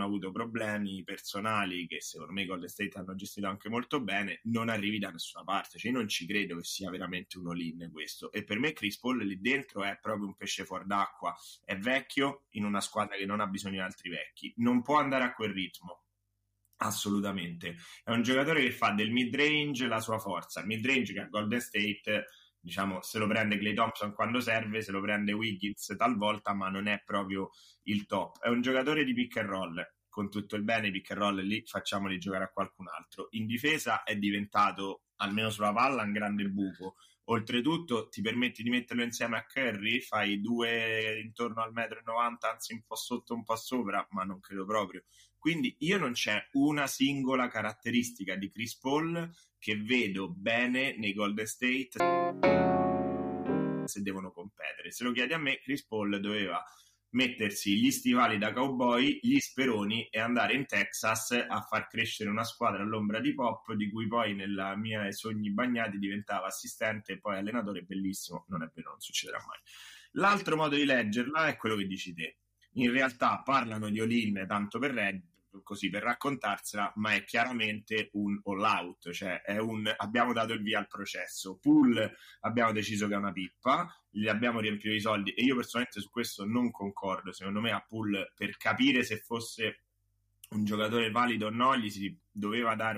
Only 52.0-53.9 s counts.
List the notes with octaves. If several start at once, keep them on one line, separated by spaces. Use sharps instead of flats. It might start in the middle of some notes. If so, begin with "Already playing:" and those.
Already playing: C#3 F3 F#3 D#4 F4
F2 C#3 F3 F#3 G#3 F#4
D#3 G3 C4